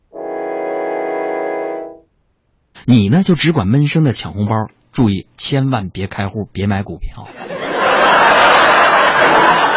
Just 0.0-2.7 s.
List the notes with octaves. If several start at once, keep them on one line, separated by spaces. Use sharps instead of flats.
D#3 F#3 C#4 E4 G#4 B4